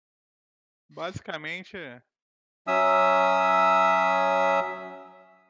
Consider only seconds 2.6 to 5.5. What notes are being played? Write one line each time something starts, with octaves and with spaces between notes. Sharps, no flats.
F#3 C#4 E5 D#6 E6